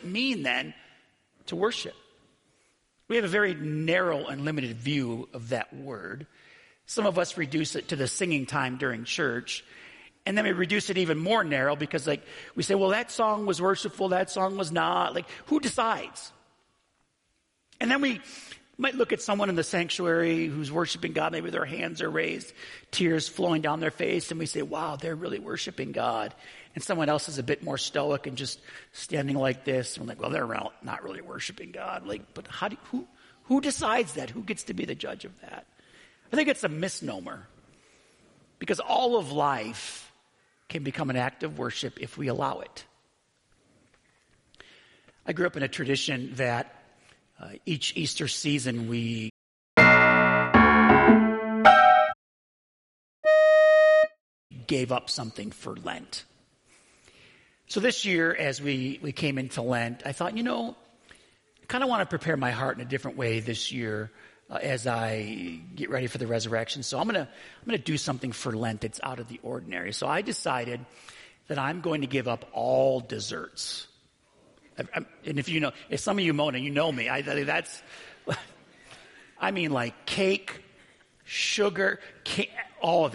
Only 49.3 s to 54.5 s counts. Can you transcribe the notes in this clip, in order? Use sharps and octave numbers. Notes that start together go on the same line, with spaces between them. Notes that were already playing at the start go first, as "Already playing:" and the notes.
B1 C7
D2
C#2
A3
D#5 F#5 G5 E6 G6
D#5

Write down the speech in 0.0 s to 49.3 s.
mean then to worship? We have a very narrow and limited view of that word. Some of us reduce it to the singing time during church. And then we reduce it even more narrow because like we say, well, that song was worshipful, that song was not. Like, who decides? And then we might look at someone in the sanctuary who's worshiping God, maybe their hands are raised, tears flowing down their face, and we say, wow, they're really worshiping God. And someone else is a bit more stoic and just standing like this, and we're like, well, they're not really worshiping God. Like, but how do, who, who decides that? Who gets to be the judge of that? I think it's a misnomer because all of life can become an act of worship if we allow it. I grew up in a tradition that uh, each Easter season we